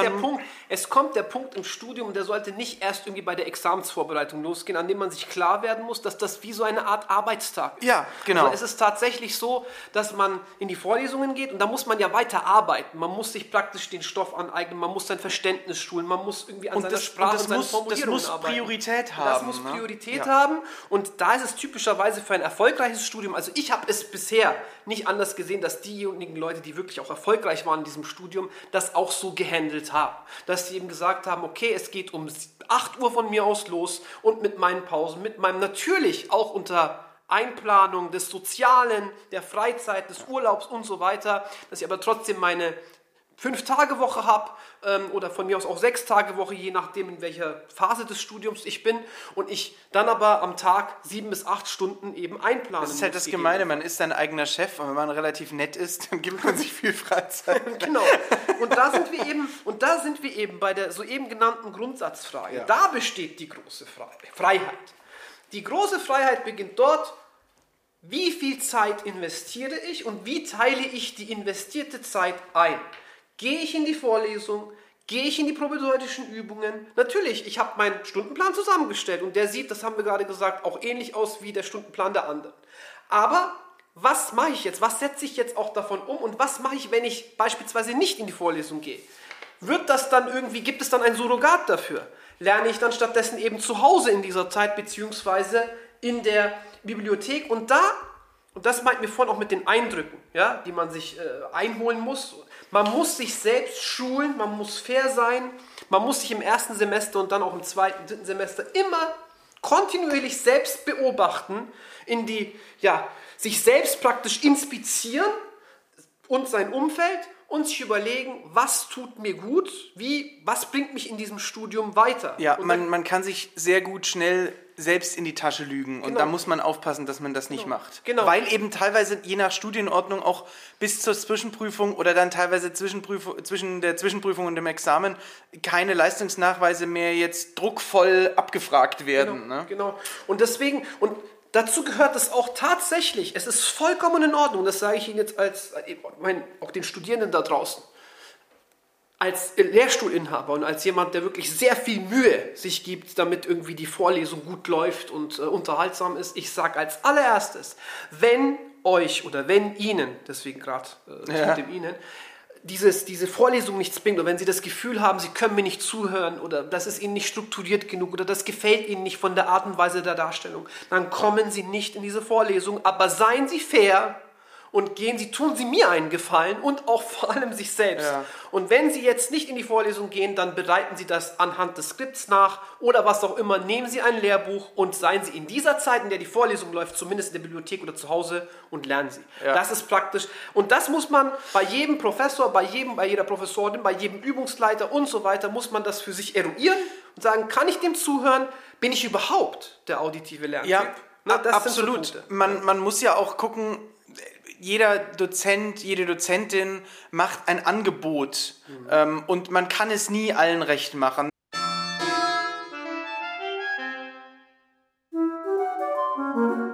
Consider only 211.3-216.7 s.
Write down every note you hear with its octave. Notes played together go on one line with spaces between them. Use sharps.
F2 D5 A5 E6
E4 F4 G#4 B4
D4
E4
A5
F5
G4
G#5
C4
E4
G4
F#5
D5
C6
C#4
A#3
F#4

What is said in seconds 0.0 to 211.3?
Der Punkt, es kommt der Punkt im Studium, der sollte nicht erst irgendwie bei der Examensvorbereitung losgehen, an dem man sich klar werden muss, dass das wie so eine Art Arbeitstag ist. Ja, genau. Also es ist tatsächlich so, dass man in die Vorlesungen geht und da muss man ja weiter arbeiten. Man muss sich praktisch den Stoff aneignen, man muss sein Verständnis schulen, man muss irgendwie an und seiner das, Sprache und, das und muss, Formulierungen Das muss arbeiten. Priorität haben. Das muss ne? Priorität ne? haben und da ist es typischerweise für ein erfolgreiches Studium, also ich habe es bisher nicht anders gesehen, dass diejenigen Leute, die wirklich auch erfolgreich waren in diesem Studium, das auch so gehandelt gehandelt haben. Dass sie eben gesagt haben, okay, es geht um 8 Uhr von mir aus los und mit meinen Pausen, mit meinem natürlich auch unter Einplanung des Sozialen, der Freizeit, des Urlaubs und so weiter, dass ich aber trotzdem meine fünf Tage Woche habe ähm, oder von mir aus auch sechs Tage Woche, je nachdem in welcher Phase des Studiums ich bin und ich dann aber am Tag sieben bis acht Stunden eben einplanen Das ist halt das Gemeine, man ist sein eigener Chef und wenn man relativ nett ist, dann gibt man sich viel Freizeit. genau. Und da sind wir eben und da sind wir eben bei der soeben genannten Grundsatzfrage. Ja. Da besteht die große Freiheit. Die große Freiheit beginnt dort, wie viel Zeit investiere ich und wie teile ich die investierte Zeit ein? Gehe ich in die Vorlesung? Gehe ich in die probedeutischen Übungen? Natürlich, ich habe meinen Stundenplan zusammengestellt und der sieht, das haben wir gerade gesagt, auch ähnlich aus wie der Stundenplan der anderen. Aber was mache ich jetzt? Was setze ich jetzt auch davon um? Und was mache ich, wenn ich beispielsweise nicht in die Vorlesung gehe? Wird das dann irgendwie, gibt es dann ein Surrogat dafür? Lerne ich dann stattdessen eben zu Hause in dieser Zeit, beziehungsweise in der Bibliothek? Und da, und das meint mir vorhin auch mit den Eindrücken, ja, die man sich äh, einholen muss. Man muss sich selbst schulen, man muss fair sein, man muss sich im ersten Semester und dann auch im zweiten, dritten Semester immer kontinuierlich selbst beobachten, in die, ja, sich selbst praktisch inspizieren und sein Umfeld und sich überlegen, was tut mir gut, wie, was bringt mich in diesem Studium weiter. Ja, man, man kann sich sehr gut schnell selbst in die Tasche lügen genau. und da muss man aufpassen, dass man das nicht genau. macht. Genau. Weil eben teilweise je nach Studienordnung auch bis zur Zwischenprüfung oder dann teilweise Zwischenprüfung, zwischen der Zwischenprüfung und dem Examen keine Leistungsnachweise mehr jetzt druckvoll abgefragt werden. Genau, ne? genau. Und deswegen, und Dazu gehört es auch tatsächlich, es ist vollkommen in Ordnung, das sage ich Ihnen jetzt als, ich meine, auch den Studierenden da draußen, als Lehrstuhlinhaber und als jemand, der wirklich sehr viel Mühe sich gibt, damit irgendwie die Vorlesung gut läuft und äh, unterhaltsam ist, ich sage als allererstes, wenn euch oder wenn Ihnen, deswegen gerade äh, ja. mit dem Ihnen, dieses, diese Vorlesung nichts bringt oder wenn Sie das Gefühl haben, Sie können mir nicht zuhören oder das ist Ihnen nicht strukturiert genug oder das gefällt Ihnen nicht von der Art und Weise der Darstellung, dann kommen Sie nicht in diese Vorlesung, aber seien Sie fair und gehen Sie, tun Sie mir einen Gefallen und auch vor allem sich selbst. Ja. Und wenn Sie jetzt nicht in die Vorlesung gehen, dann bereiten Sie das anhand des Skripts nach oder was auch immer. Nehmen Sie ein Lehrbuch und seien Sie in dieser Zeit, in der die Vorlesung läuft, zumindest in der Bibliothek oder zu Hause und lernen Sie. Ja. Das ist praktisch. Und das muss man bei jedem Professor, bei jedem, bei jeder Professorin, bei jedem Übungsleiter und so weiter, muss man das für sich eruieren und sagen, kann ich dem zuhören? Bin ich überhaupt der auditive Lerntyp? Ja, Na, absolut. So man, man muss ja auch gucken, jeder Dozent, jede Dozentin macht ein Angebot mhm. ähm, und man kann es nie allen recht machen.